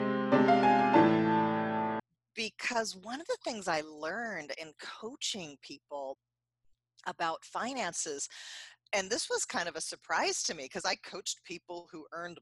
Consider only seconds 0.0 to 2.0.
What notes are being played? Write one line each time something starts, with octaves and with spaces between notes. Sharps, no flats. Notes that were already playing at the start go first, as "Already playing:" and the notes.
Already playing: C3 G#3 C4
C3 G#3 D4 D5
F5
G#5
G#5
A2 E3 A3 D4 A5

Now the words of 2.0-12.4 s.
Because one of the things I learned in coaching people about finances and this was kind of a surprise to me because I coached people who earned